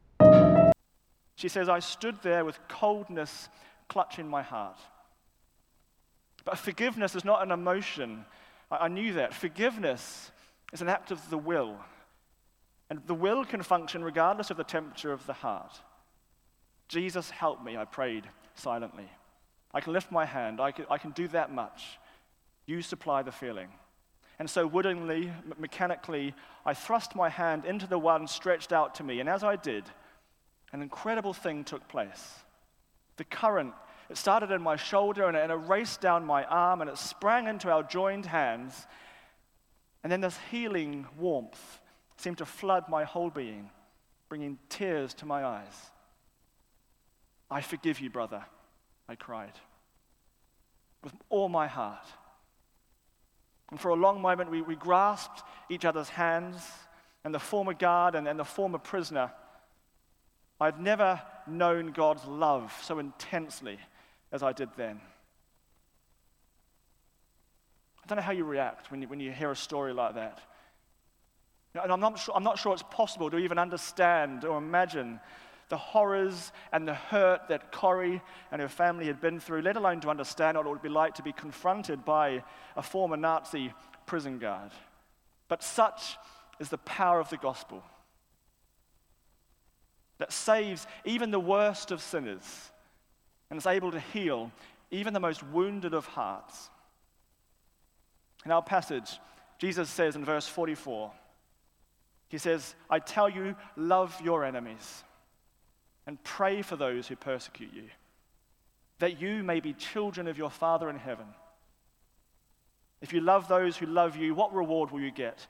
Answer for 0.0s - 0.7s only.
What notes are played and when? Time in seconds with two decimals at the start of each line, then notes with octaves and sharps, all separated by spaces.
0.20 E1 D#2 D3 F#3 D#5
0.42 E5
0.55 E5